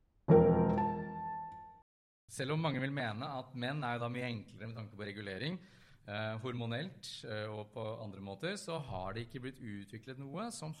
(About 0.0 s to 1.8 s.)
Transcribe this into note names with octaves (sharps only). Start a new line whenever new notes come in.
E1 F2 A#4 G5
A5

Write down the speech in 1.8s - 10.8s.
Selv om mange vil mene at menn er da mye enklere med tanke på regulering, eh, hormonelt eh, og på andre måter, så har det ikke blitt utviklet noe som